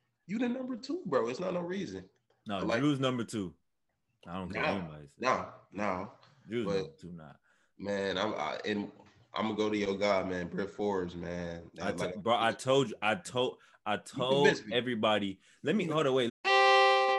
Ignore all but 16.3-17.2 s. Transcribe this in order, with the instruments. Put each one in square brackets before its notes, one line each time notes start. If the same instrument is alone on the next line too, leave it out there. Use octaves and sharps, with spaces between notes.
[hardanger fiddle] G4 C5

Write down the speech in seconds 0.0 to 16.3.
You the number two, bro. It's not no reason. No, like, Jrue's number two. I don't care nah, anybody. No, no. Jrue's but, number two, not. Man, I'm I, and I'm gonna go to your guy, man, Bryn Forbes, man. I t- like, bro, I told you, I told, I told everybody. Let me hold on, wait.